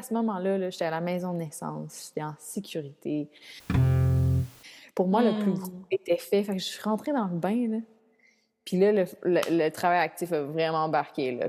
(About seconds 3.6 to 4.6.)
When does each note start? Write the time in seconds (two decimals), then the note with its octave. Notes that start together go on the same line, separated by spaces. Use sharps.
3.70 F2 C3